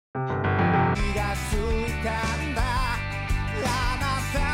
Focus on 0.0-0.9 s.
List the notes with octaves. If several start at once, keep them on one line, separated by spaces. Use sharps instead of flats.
C3
G1
G1
F2
C3